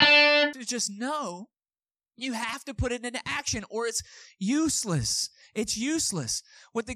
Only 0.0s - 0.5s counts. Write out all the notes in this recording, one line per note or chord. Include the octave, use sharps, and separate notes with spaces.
D4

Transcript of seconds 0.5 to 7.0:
to just know. You have to put it into action or it's useless. It's useless. What the